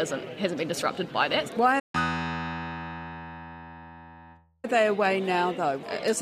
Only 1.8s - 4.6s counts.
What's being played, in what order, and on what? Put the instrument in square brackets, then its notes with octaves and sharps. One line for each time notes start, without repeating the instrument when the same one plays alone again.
[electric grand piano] E2 D#6 F#6